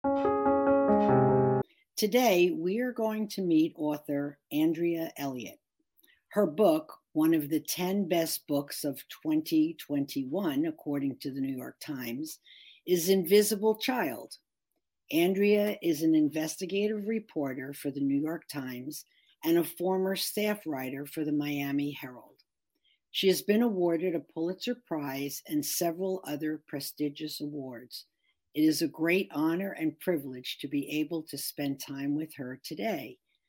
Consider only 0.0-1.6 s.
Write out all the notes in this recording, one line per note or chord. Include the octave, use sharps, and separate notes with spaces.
C#4
G#4
C#4
C#4
G#3
C3
C3